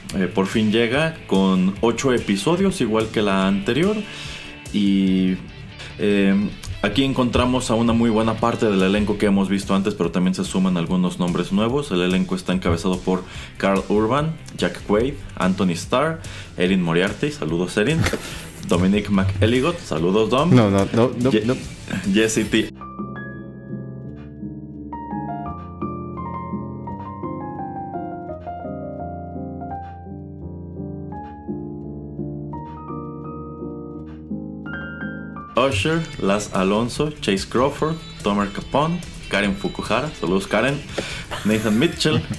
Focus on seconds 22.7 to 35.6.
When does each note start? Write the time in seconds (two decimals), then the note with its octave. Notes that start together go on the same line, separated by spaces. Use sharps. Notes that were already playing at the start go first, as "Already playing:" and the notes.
Already playing: C2
22.81 D6
22.99 C3 F3 G#3 D6
23.16 G#6
23.34 C2
23.69 C3 F3 G#3
24.04 D2
24.40 D3 G#3 D#4
24.75 D2
24.93 A#5
25.11 D3 G#3 D#4 G#5
25.28 F5
25.46 F2 D6
25.81 C3 F3 G#3 D4 D6
26.17 F2 C6
26.25 A#5
26.34 C6
26.52 C3 F3 G#3 D4
26.87 G2 A#5
26.99 A#5
27.05 C6
27.22 D3 F3 C4 D#4 C6
27.41 G#5
27.58 G2 G5
27.76 G5
27.94 D3 F3 C4 D#4 F5
28.11 F5
28.29 F2 D#5
28.47 F5
28.60 F5
28.64 D3 G3 C4 D#5
28.82 D5
29.00 F2 F5
29.35 D3 G3 C4
29.61 F5
29.70 F2 G5
30.06 D3 G3
30.41 F2
30.76 D3 G3
31.12 D2 G#5
31.47 D3 G#3 D4 F4
31.83 D2
32.18 D3 G#3 D4 F4
32.53 D#2 A#5
32.77 D#6
32.88 D3 F3 A#3 D4 D6
33.24 D#2 D#6
33.60 D3 F3 A#3 D4
33.95 D#2
34.30 D#3 G#3 C4
34.66 D#2 F6
34.73 G6
34.81 F6
35.01 D#3 G#3 C4 G6
35.36 D6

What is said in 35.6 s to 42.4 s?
Usher, Las Alonso, Chase Crawford, Tomer Capone, Karen Fukuhara, saludos Karen, Nathan Mitchell,